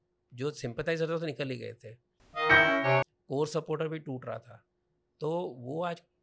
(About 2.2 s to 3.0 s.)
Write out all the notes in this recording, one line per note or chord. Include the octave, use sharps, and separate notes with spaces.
D#3 D#5 F5
E4 G6 A#6 C#7
C#4
C3 D4 C#5 G#5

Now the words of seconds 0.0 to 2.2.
जो सिंपथाइजर थे तो निकल ही गए थे।